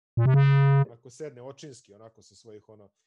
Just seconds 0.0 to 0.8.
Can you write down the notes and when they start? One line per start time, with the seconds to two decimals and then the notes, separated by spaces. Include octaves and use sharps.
0.17 A#2
0.26 C3
0.34 C#3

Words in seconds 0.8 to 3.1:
onako sedne očinski, onako sa svojih ono